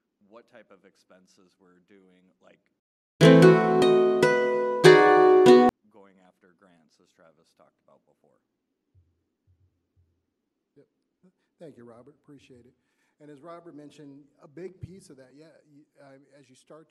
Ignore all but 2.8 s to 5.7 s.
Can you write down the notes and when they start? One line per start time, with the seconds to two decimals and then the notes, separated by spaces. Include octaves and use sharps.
3.21 E3 A3 C4
3.42 F#4
3.82 D#5
4.23 B4
4.84 D#4 F#4 G#4 D5
5.46 B3 F#4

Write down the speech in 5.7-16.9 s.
going after grants, as Travis talked about before. Yep. Thank you, Robert. Appreciate it. And as Robert mentioned, a big piece of that, yeah, you, uh, as you start